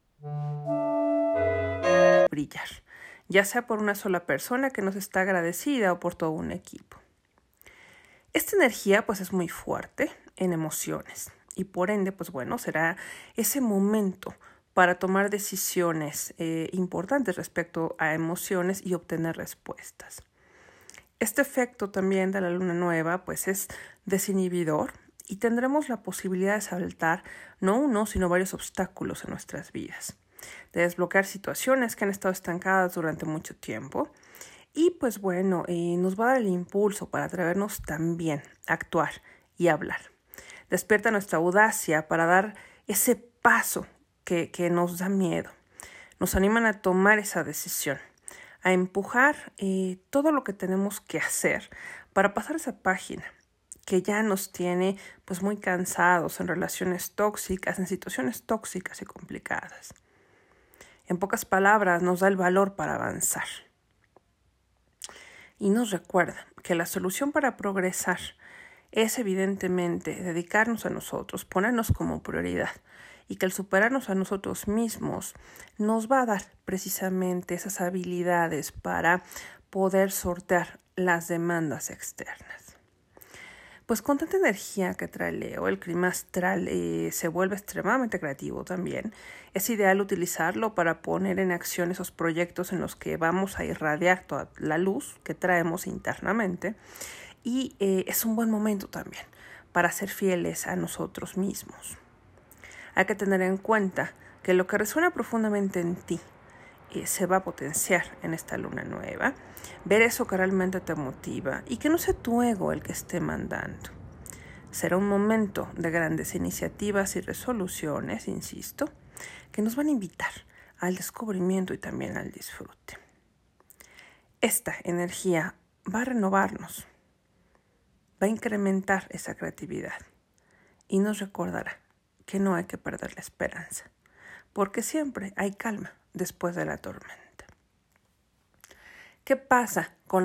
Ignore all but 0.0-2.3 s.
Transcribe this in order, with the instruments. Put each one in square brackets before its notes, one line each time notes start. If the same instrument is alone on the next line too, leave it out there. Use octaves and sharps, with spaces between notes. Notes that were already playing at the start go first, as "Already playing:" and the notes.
[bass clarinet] D3
[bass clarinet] D4 [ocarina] E5
[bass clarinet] F#2 [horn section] G#4 B4
[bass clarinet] F3 [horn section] F4 D#5 [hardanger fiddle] C#5